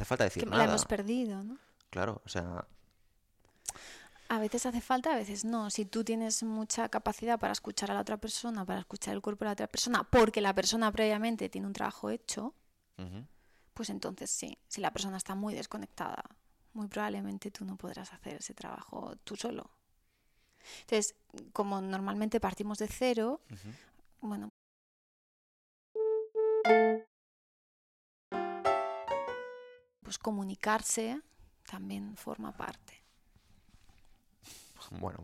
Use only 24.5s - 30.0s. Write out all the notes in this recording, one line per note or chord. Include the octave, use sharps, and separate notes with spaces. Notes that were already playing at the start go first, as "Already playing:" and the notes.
A4
A4
A3 A4 F5
G3 F4
G4 C#5 E5 F5 A5 E6
C#5 A#5
B4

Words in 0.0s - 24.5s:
falta decir que nada. La hemos perdido, ¿no? Claro, o sea, a veces hace falta, a veces no. Si tú tienes mucha capacidad para escuchar a la otra persona, para escuchar el cuerpo de la otra persona, porque la persona previamente tiene un trabajo hecho, pues entonces sí. Si la persona está muy desconectada, muy probablemente tú no podrás hacer ese trabajo tú solo. Entonces, como normalmente partimos de cero, bueno,